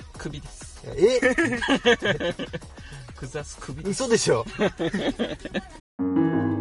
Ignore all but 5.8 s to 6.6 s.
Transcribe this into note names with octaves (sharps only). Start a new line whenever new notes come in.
F#2
E3
G#1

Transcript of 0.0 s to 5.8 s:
首です。え？クザス首です。嘘でしょ